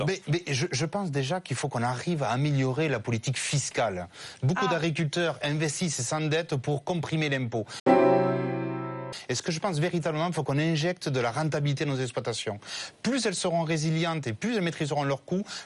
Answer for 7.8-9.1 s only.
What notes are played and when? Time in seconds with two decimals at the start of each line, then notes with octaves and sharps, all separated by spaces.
7.86 C3 F#3 C4 E4 G4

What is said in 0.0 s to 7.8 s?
hein. Mais, mais je, je pense déjà qu'il faut qu'on arrive à améliorer la politique fiscale. Beaucoup Ah. d'agriculteurs investissent sans dette pour comprimer l'impôt.